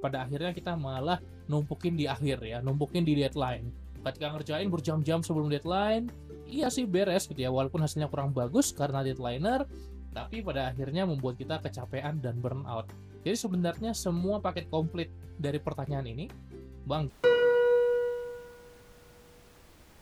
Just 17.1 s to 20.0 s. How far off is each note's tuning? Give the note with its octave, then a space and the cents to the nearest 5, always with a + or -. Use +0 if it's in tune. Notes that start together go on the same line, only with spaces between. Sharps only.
B4 -35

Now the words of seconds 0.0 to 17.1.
pada akhirnya kita malah numpukin di akhir ya, numpukin di deadline. Ketika ngerjain berjam-jam sebelum deadline, iya sih beres gitu ya, walaupun hasilnya kurang bagus karena deadlineer, tapi pada akhirnya membuat kita kecapean dan burnout. Jadi sebenarnya semua paket komplit dari pertanyaan ini Bang,